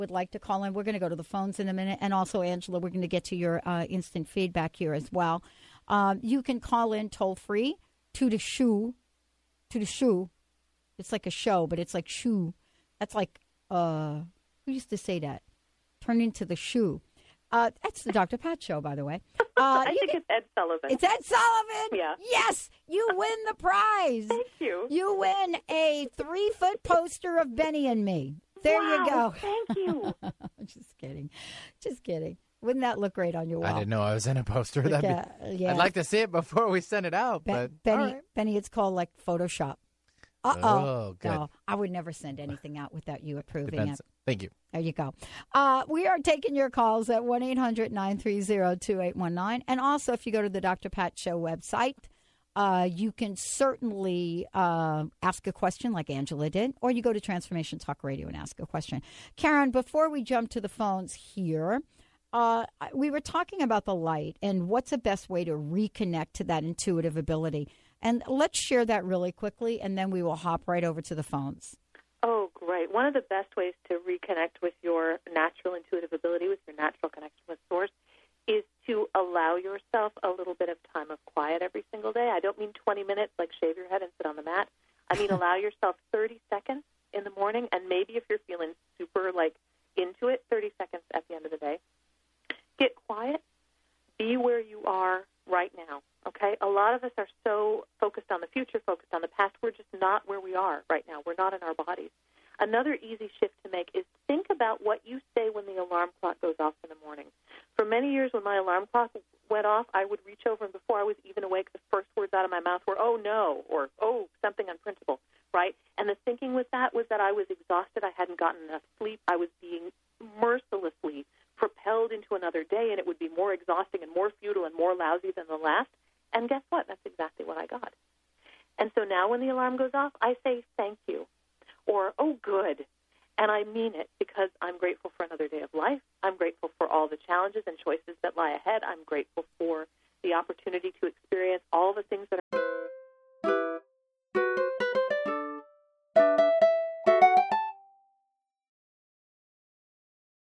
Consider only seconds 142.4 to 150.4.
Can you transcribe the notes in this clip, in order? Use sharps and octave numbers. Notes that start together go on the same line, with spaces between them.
E4 B4 C5
E4 G4 B4
F#4 B4
C5
B4
C5
D5
D4 A4
D4 F#4 B4 E5
E5
E5
F#4 A4 E5
F#5
G5
A5